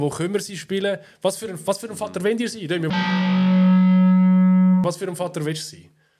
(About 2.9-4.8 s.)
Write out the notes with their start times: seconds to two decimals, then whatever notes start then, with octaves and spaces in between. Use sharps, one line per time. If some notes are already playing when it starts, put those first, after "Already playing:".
2.91 F#3 A5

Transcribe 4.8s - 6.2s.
Was für ein Vater willst du sein?